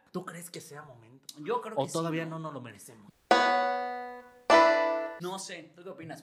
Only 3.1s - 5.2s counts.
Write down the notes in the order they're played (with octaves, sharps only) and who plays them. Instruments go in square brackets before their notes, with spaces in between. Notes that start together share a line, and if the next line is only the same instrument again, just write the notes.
[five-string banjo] B3 C#5 F#5
D4 E4 A4 B4